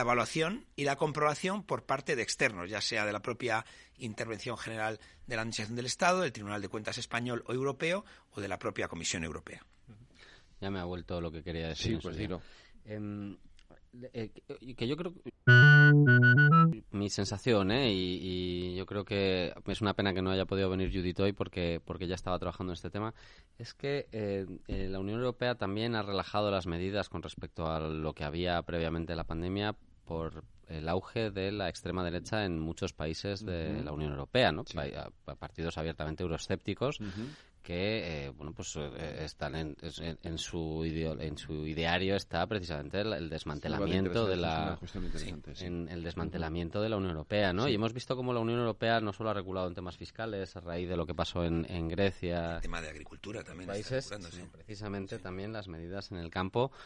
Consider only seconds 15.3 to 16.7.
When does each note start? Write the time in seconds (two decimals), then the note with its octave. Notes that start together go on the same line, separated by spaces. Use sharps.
15.47 B2 F#6
15.62 D3
16.06 B2 F#6
16.22 F#6
16.36 D3 F#6
16.51 E3 E6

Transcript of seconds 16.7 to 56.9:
mi sensación, ¿eh? Y, yo creo que es una pena que no haya podido venir Judith hoy porque, porque ya estaba trabajando en este tema, es que eh, eh, la Unión Europea también ha relajado las medidas con respecto a lo que había previamente la pandemia por el auge de la extrema derecha en muchos países de la Unión Europea, ¿no? Partidos abiertamente euroescépticos que eh, bueno pues eh, están en, en, su en su ideario está precisamente el, desmantelamiento de la en el desmantelamiento de la Unión Europea no y hemos visto cómo la Unión Europea no solo ha regulado en temas fiscales a raíz de lo que pasó en, en Grecia. El tema de agricultura también países precisamente también las medidas en el campo